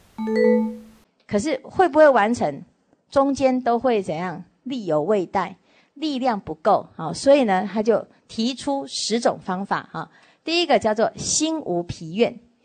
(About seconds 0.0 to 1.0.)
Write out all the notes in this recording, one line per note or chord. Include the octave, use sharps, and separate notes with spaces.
A3
A4
B4
A3